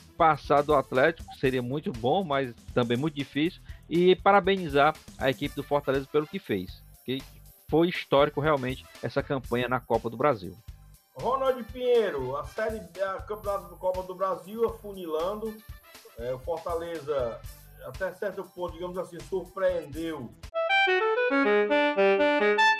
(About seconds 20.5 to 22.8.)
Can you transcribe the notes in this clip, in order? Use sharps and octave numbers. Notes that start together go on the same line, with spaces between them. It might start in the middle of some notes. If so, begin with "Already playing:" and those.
E5
G5
F#4
A4
B4
C#4
G#3
D4
G3
D4
G#3
A5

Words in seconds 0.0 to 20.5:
passar do Atlético, seria muito bom, mas também muito difícil. E parabenizar a equipe do Fortaleza pelo que fez. Que foi histórico realmente essa campanha na Copa do Brasil. Ronald Pinheiro, a série a Campeonato do Copa do Brasil afunilando. É, o Fortaleza, até certo ponto, digamos assim, surpreendeu